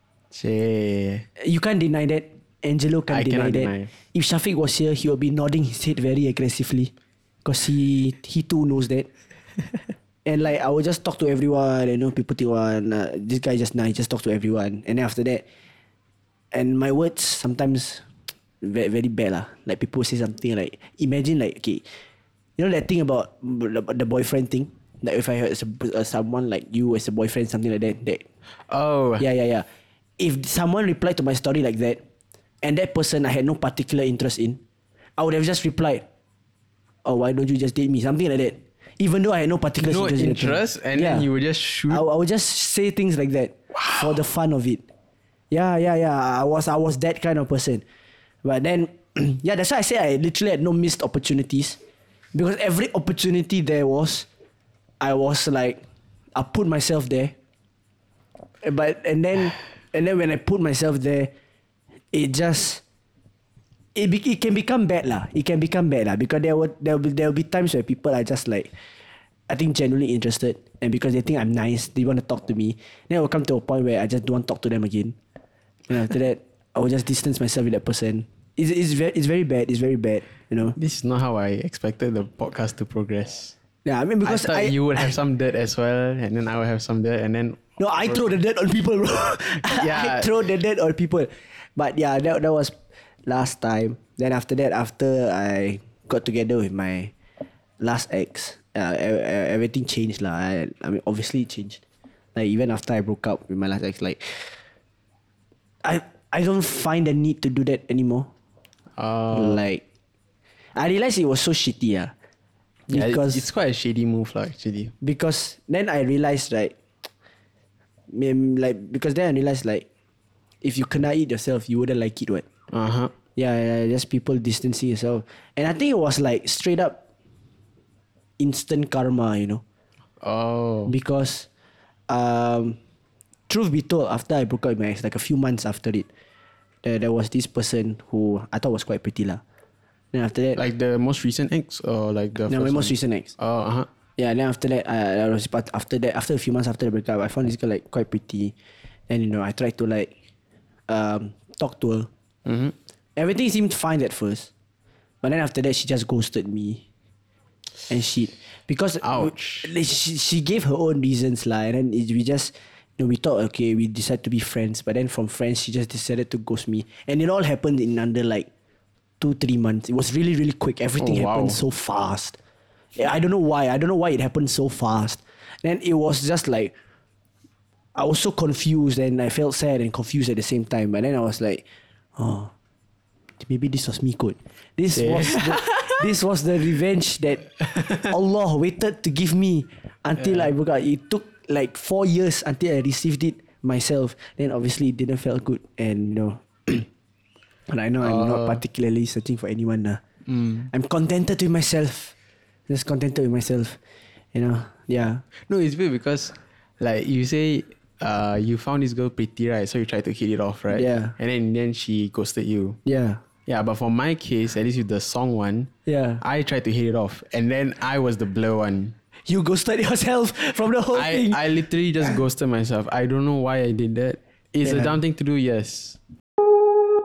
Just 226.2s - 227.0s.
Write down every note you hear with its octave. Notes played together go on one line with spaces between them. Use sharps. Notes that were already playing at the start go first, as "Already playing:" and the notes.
G#4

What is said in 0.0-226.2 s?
Che. You can't deny that. Angelo can't I deny that. deny. If Syafiq was here, he will be nodding his head very aggressively. Because he he too knows that. and like I will just talk to everyone, you know, people think, "Wah, nah, this guy just nice, just talk to everyone. And after that, and my words sometimes very, very bad lah. Like people say something like, imagine like okay, you know that thing about the, the boyfriend thing. Like if I heard someone like you as a boyfriend, something like that. That Oh, yeah, yeah, yeah. If someone replied to my story like that, and that person I had no particular interest in, I would have just replied, "Oh, why don't you just date me?" Something like that. Even though I had no particular No interest, in interest, and then you would just shoot. I, I would just say things like that for the fun of it. Yeah, yeah, yeah. I was I was that kind of person. But then yeah, that's why I say I literally had no missed opportunities. Because every opportunity there was, I was like I put myself there. But and then and then when I put myself there, it just it, be, it can become bad lah. It can become bad lah because there will there will there will be times where people are just like I think genuinely interested and because they think I'm nice, they want to talk to me. Then it will come to a point where I just don't want to talk to them again. And after that, I will just distance myself with that person. It's, it's very it's very bad. It's very bad. You know. This is not how I expected the podcast to progress. Yeah, I mean because I thought I, you would have some dirt as well, and then I would have some dirt, and then No, I throw the dirt on people, bro. yeah, I throw the dirt on people. But yeah, that, that was last time. Then after that, after I got together with my last ex, uh, everything changed lah. I, I mean, obviously it changed. Like even after I broke up with my last ex, like I I don't find the need to do that anymore. Uh, Like I realized it was so shitty, ah. yeah, Because it's quite a shady move, lah. Actually, because then I realized right, mm, like because then I realized like, if you cannot eat yourself, you wouldn't like it, what? uh huh. Yeah, yeah, just people distancing yourself, and I think it was like straight up instant karma, you know, Oh, because um, truth be told, after I broke up with my ex, like a few months after it, there, there was this person who I thought was quite pretty lah. Then after that, like the most recent ex, or like the no, my most recent ex. Oh, uh huh. Yeah, then after that, I, I was but after that, after a few months after the breakup, I found this girl like quite pretty, and you know, I tried to like um, talk to her. Mm-hmm. Everything seemed fine at first, but then after that, she just ghosted me, and she because Ouch. she she gave her own reasons lah, and then it, we just. Know, we thought okay, we decided to be friends, but then from friends, she just decided to ghost me, and it all happened in under like two three months. It was really really quick. Everything Oh, wow. happened so fast. I don't know why. I don't know why it happened so fast. Then it was just like I was so confused and I felt sad and confused at the same time. But then I was like, oh, maybe this was me good. This Yeah. was the, this was the revenge that Allah waited to give me until I broke up. It took like four years until I received it myself. Then obviously it didn't feel good and you know. I know I'm not Uh. particularly searching for anyone. Nah. I'm contented with myself. Just contented with myself. You know, yeah. No, it's weird because, like you say, uh, you found this girl pretty, right? So you tried to hit it off, right? Yeah. And then then she ghosted you. Yeah. Yeah, but for my case, at least with the song one, Yeah. I tried to hit it off, and then I was the blur one. You ghosted yourself from the whole I, thing. I literally just ghosted myself. I don't know why I did that. It's Yeah. a dumb thing to do, yes.